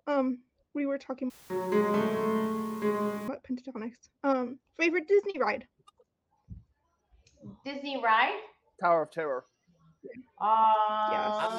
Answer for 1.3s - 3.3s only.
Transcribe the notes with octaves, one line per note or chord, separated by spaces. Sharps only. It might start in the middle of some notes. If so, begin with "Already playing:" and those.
F#3
G#3
A3
G#3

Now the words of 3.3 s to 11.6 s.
about Pentatonix. Um, favorite Disney ride. Disney ride. Tower of Terror. Um, I've